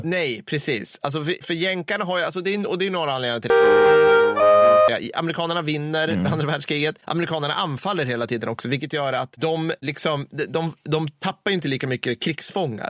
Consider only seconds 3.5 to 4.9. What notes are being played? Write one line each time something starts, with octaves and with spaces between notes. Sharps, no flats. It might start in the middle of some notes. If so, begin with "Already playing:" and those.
Already playing: G4 A#4
G#2
D#3
G#2
G#2
D5
G#3 C5 D#5
A#2